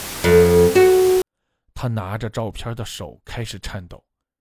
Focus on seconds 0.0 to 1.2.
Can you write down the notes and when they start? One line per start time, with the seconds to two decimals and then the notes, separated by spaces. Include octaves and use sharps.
0.24 F2
0.75 F#4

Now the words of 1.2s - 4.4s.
他拿着照片的手开始颤抖。